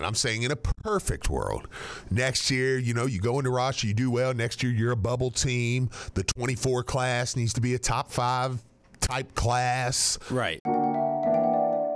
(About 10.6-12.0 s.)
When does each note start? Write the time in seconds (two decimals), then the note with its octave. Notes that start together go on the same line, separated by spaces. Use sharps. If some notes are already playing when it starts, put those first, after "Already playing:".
10.65 D3 A#3 D4 F#4 A#4 F#5
10.74 G5
10.84 F#5
10.94 E5
11.23 E3 A#3 D4 E5
11.34 G5
11.44 F#5
11.54 D5
11.73 D5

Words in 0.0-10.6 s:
I'm saying in a perfect world, next year, you know, you go into roster, you do well. Next year, you're a bubble team. The 24 class needs to be a top five type class, Right.